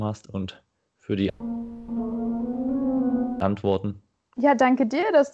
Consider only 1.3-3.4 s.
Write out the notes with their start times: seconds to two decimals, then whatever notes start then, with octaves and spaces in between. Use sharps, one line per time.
1.40 A#3
1.89 A#3
1.97 A3
2.11 A#3
2.25 A#3
2.40 B3
2.54 C4
2.69 C#4
2.82 C4
2.97 B3
3.07 A#3
3.10 B3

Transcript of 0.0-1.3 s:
hast und für die